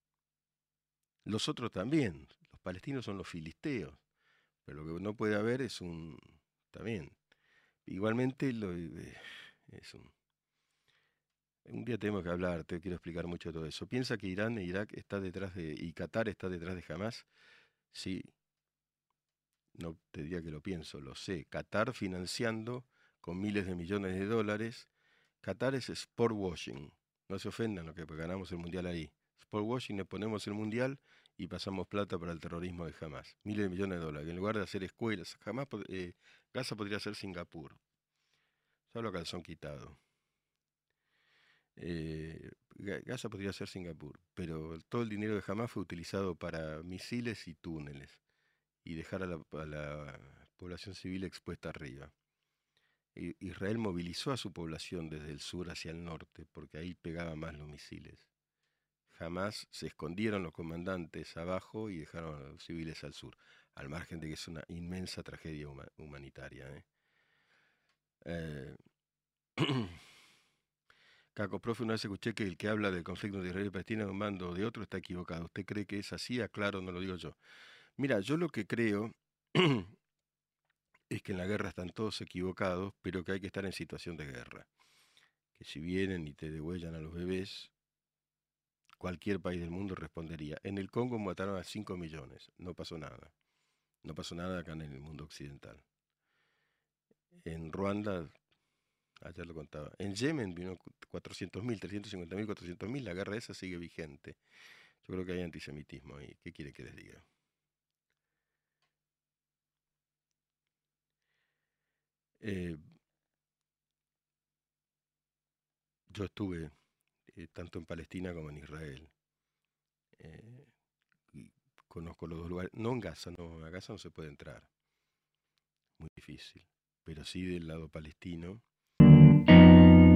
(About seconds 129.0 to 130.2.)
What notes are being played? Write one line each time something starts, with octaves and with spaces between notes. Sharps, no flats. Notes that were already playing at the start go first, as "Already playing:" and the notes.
Already playing: D#2 D3 F#3 A#3 D4
F2 F3 B3 D#4